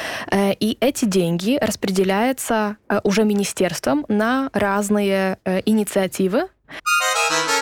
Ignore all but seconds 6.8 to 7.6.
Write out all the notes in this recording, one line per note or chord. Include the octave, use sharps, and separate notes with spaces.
D#6 F6
C5 D#5 F#5
A#4 E5 G#5
D#3 E4 B4
C#4 A4 A#4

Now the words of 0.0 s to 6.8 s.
Э, и эти деньги распределяются э, уже министерством на разные э, инициативы,